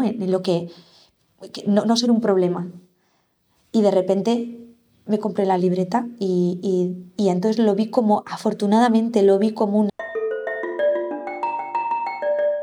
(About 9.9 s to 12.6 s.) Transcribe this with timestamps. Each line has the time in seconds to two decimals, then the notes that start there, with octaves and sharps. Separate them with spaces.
9.99 E5
10.15 A4
10.31 C5
10.47 E5
10.63 F4
10.79 D5
10.95 F4
11.11 D4
11.27 G5
11.43 A#5
11.59 G5
11.75 A#5
11.91 A#5
12.06 G5
12.22 D5
12.39 D5